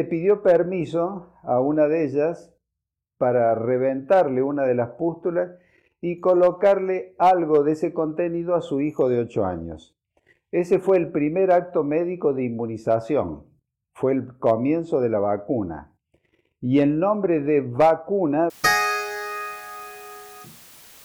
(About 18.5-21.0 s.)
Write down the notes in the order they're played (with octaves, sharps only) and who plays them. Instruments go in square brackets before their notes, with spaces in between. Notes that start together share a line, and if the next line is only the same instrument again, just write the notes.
[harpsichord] G#4 D#5 F#5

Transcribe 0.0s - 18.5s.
pidió permiso a una de ellas para reventarle una de las pústulas y colocarle algo de ese contenido a su hijo de 8 años. Ese fue el primer acto médico de inmunización, fue el comienzo de la vacuna. Y el nombre de vacuna